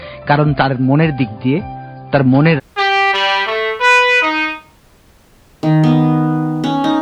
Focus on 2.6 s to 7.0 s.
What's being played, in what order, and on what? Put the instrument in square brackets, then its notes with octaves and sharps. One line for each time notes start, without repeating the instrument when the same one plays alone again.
[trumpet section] G4
G3
A3
B4
D#4
[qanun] D#3
B3
C#4
D#4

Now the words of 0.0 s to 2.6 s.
কারণ তার মনের দিক দিয়ে তার মনের